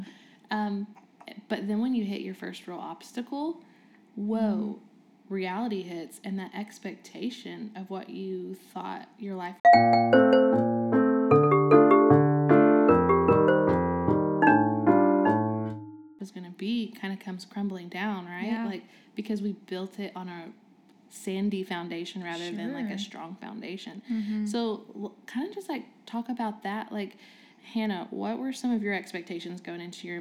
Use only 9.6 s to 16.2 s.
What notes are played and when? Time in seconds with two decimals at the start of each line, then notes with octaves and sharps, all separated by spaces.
9.65 F5
9.73 A#2 G5
9.93 G5
10.13 A3 C4 C5
10.33 C5
10.53 A#2
10.92 A3 C4
11.31 D3 A4
11.43 A4
11.51 G4
11.71 A3 D4 F4 A4
11.91 G4
12.10 D3
12.49 A3 D4 F4
12.88 F2 A#4
13.09 G4
13.28 D#3 G3 A#4
13.48 C5
13.67 F2
14.08 D#3 G3
14.42 D#4
14.47 A2 D4
14.87 G3 D4 F4
15.25 A2 D#4